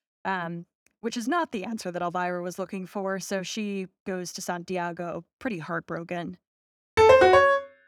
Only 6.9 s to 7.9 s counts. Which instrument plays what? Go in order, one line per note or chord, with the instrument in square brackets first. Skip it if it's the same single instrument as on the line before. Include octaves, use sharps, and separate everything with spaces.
[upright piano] A4
C5
F#4
C#5